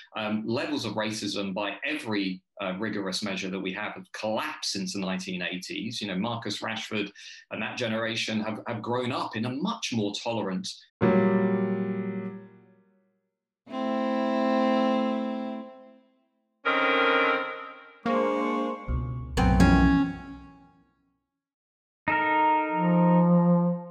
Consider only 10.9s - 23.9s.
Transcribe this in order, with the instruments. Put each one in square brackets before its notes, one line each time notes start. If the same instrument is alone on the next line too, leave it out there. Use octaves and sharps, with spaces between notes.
[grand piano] A#2 F#3 G3
[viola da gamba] A3 C4 E4
[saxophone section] D3 D#3 C4 C#4 A#4
[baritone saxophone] G#3 [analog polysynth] A#3 [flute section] D4 C5 [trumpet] C#6
[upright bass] C#2 [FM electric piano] B2
[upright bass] B1 A2 [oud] F#2 B3 C4 [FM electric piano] C3
[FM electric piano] E3 F3 [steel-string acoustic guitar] C#4
[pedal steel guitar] D#4 A4 A#4
[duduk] F3